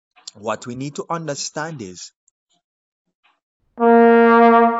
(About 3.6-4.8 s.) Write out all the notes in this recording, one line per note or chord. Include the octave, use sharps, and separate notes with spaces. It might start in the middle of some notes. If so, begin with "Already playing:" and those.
A#3